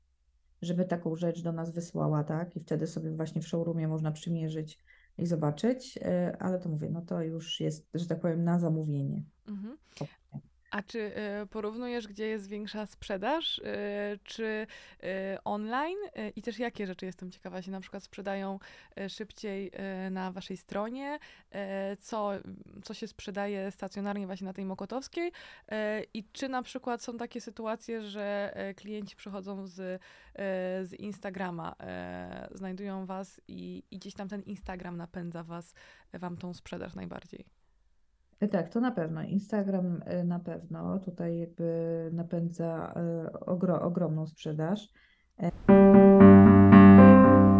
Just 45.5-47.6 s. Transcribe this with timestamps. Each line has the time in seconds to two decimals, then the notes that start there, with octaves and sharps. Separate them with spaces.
45.69 G3
45.94 G3
46.20 G2
46.46 G2
46.72 G2
46.98 C4
47.24 G2